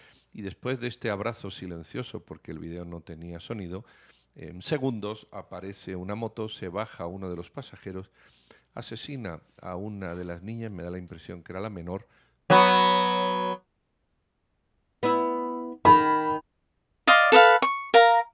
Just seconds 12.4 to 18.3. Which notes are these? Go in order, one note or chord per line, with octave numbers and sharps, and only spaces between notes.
F#3 B3 F#4
B3 E4
D#3 B5
D5 D#5 F5 C6
A4 B4 D#5 F5
C#6
A#4 F5 A#5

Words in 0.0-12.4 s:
y después de este abrazo silencioso, porque el video no tenía sonido, en segundos aparece una moto, se baja uno de los pasajeros, asesina a una de las niñas, me da la impresión que era la menor